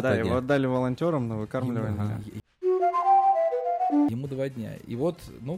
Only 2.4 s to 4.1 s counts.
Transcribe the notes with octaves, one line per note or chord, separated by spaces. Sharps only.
F#4
F5
C6
G5
G5
E5
B4
F5
F#5
D4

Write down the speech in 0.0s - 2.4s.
Да, да, его отдали волонтерам на выкармливание. Ему,